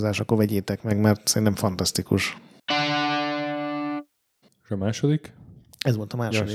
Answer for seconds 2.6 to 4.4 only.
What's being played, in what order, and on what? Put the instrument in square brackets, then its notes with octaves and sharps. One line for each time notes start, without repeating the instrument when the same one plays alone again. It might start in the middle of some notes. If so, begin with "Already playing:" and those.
[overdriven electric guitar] D4 F#5